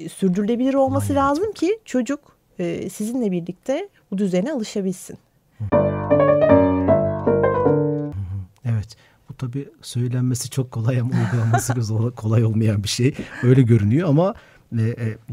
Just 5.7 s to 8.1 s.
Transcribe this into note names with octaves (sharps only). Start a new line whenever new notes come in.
G1 D5
D3 D5
C#5
D5
D#5
F#2 D5
G1 E5
G1 A#4
C5
B4
D3 A#4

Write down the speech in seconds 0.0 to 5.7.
sürdürülebilir olması Aynen. lazım ki çocuk e, sizinle birlikte bu düzene alışabilsin.